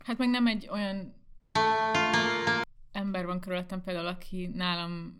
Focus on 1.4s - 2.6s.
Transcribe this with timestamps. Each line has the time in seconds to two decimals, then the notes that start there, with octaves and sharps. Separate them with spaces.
1.55 A3
1.94 F4
2.13 A#3
2.47 A#3